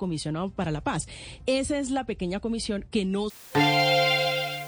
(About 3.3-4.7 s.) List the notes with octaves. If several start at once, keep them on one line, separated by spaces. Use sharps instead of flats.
D3 C5 F5 G5